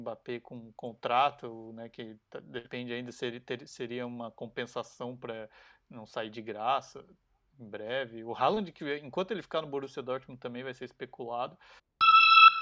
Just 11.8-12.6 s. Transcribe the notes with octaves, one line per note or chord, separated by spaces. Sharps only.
E6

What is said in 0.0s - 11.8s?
Mbappé com um contrato, né, que tá, depende ainda seria ter, seria uma compensação para não sair de graça em breve. O Haaland, que enquanto ele ficar no Borussia Dortmund também vai ser especulado.